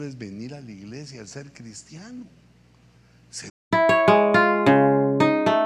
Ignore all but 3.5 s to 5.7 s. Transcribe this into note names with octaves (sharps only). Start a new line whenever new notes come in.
E4
C#5
G#3
F4
C#3
D#4
A3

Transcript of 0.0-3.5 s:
es venir a la iglesia al ser cristiano, se